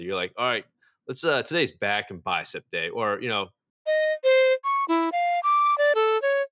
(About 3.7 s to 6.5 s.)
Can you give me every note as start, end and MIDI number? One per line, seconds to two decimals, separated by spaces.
3.86 4.13 75
4.24 4.53 72
4.64 4.85 85
4.88 5.10 64
5.12 5.40 77
5.43 5.77 86
5.78 5.93 74
5.95 6.20 69
6.22 6.42 73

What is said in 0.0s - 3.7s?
You're like, all right, let's uh today's back and bicep day, or you know,